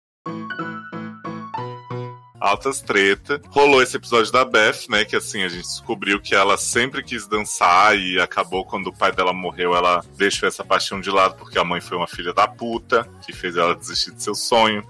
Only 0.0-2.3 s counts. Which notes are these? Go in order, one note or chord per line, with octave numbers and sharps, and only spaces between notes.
A2 E3 C#6
F#6
A2 E3 E6
A2 E3
A2 E3 C#6
A5
B2 B5
B2